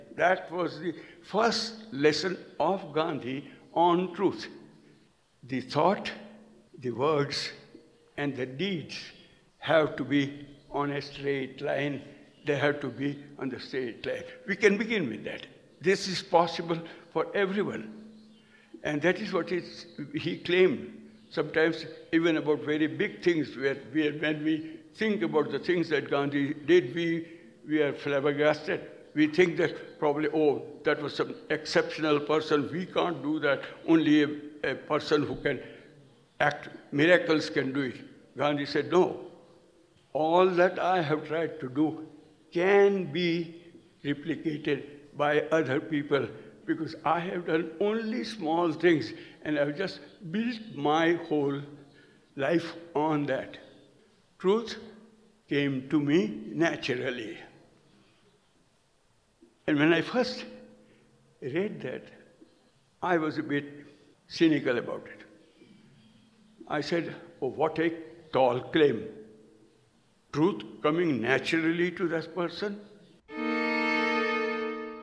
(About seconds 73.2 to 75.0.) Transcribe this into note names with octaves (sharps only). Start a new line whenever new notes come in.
A#3 D#4 A4